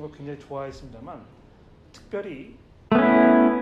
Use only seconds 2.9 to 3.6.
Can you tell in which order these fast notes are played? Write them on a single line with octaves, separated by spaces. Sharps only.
A3 B3 C#4 E4